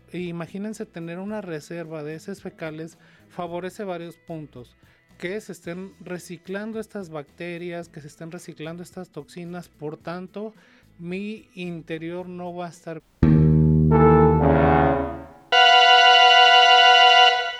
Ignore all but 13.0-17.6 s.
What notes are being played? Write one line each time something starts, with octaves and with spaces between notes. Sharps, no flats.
D#2
E3 A#3 A4
E2 C#3
B4 F5 F#5